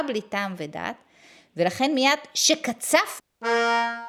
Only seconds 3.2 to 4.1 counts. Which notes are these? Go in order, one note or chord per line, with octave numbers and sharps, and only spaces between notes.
A#3 A#4